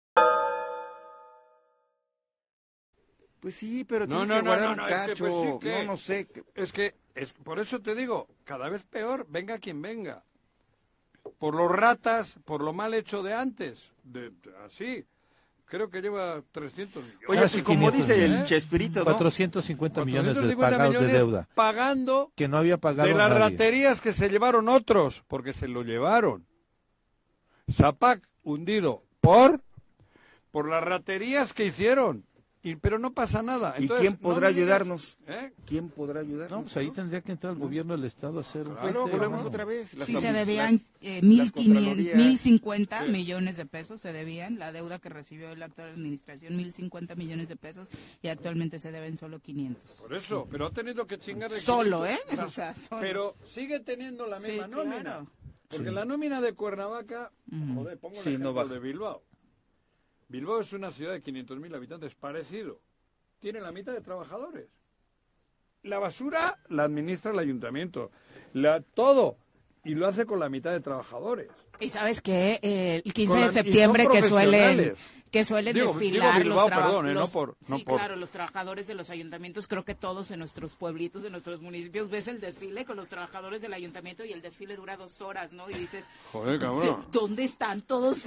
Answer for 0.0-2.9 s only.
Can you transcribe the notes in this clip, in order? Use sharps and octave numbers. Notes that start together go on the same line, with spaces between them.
B4 C#5 D#5 A5 D#6